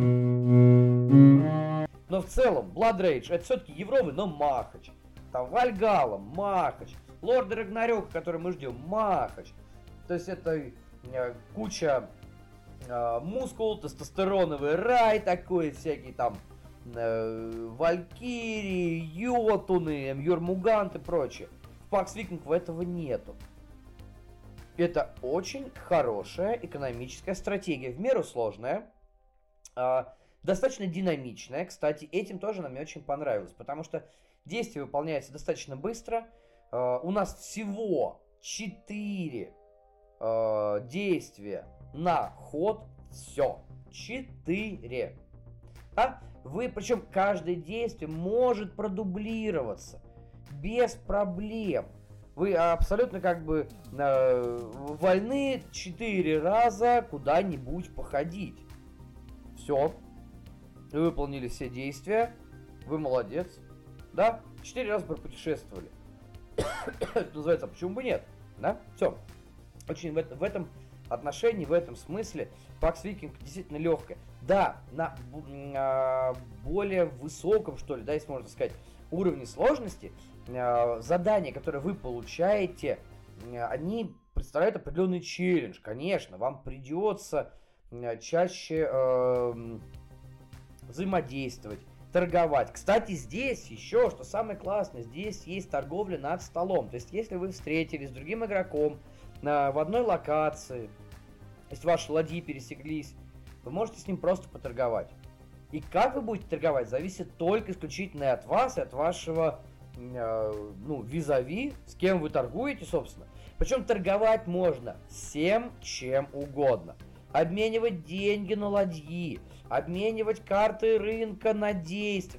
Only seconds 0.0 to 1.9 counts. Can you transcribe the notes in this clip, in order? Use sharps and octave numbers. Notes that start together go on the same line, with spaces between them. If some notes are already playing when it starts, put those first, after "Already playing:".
Already playing: B2
B2
C#3
D#3